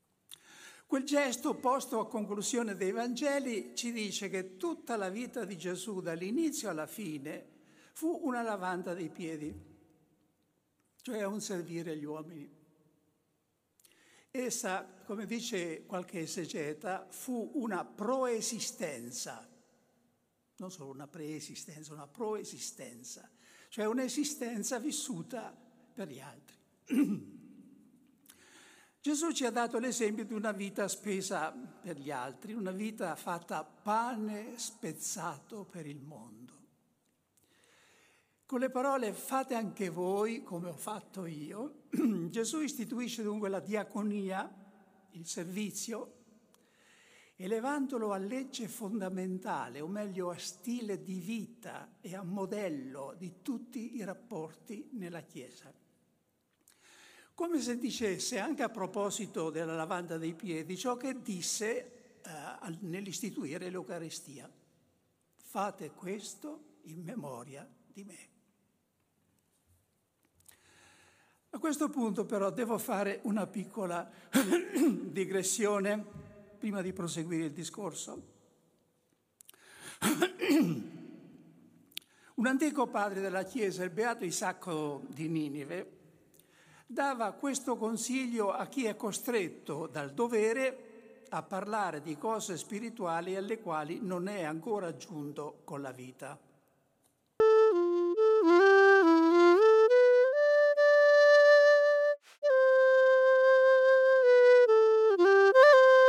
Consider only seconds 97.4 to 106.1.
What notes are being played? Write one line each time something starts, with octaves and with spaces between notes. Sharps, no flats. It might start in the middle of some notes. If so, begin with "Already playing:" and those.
Already playing: A4
F4
A4
E4
F4
G4
E4
F4
A4
B4
C5
D5
D5
D5
C5
B4
A4
G4
F4
G4
C5
D5
C5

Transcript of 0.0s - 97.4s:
Quel gesto posto a conclusione dei Vangeli ci dice che tutta la vita di Gesù, dall'inizio alla fine, fu una lavanda dei piedi, cioè un servire gli uomini. Essa, come dice qualche esegeta, fu una proesistenza, non solo una preesistenza, una proesistenza, cioè un'esistenza vissuta per gli altri. Gesù ci ha dato l'esempio di una vita spesa per gli altri, una vita fatta pane spezzato per il mondo. Con le parole fate anche voi come ho fatto io, Gesù istituisce dunque la diaconia, il servizio, elevandolo a legge fondamentale, o meglio a stile di vita e a modello di tutti i rapporti nella Chiesa. Come se dicesse, anche a proposito della lavanda dei piedi, ciò che disse eh, nell'istituire l'Eucaristia. Fate questo in memoria di me. A questo punto però devo fare una piccola digressione prima di proseguire il discorso. Un antico padre della Chiesa, il beato Isacco di Ninive, dava questo consiglio a chi è costretto dal dovere a parlare di cose spirituali alle quali non è ancora giunto con la vita.